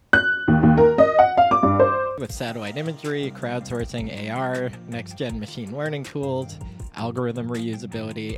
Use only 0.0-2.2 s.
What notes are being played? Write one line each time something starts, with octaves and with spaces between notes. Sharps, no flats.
F#6
D#2
D#2
A#4
D#5
F#5
F5
D6
G2
C5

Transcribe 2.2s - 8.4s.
with satellite imagery, crowdsourcing AR, next gen machine learning tools, algorithm reusability,